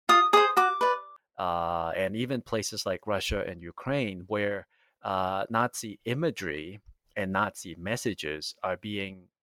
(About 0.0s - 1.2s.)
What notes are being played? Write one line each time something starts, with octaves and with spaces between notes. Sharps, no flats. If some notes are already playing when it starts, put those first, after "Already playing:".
F4 D#6
G#4 C5 D#6
F#4 D6
B4 D5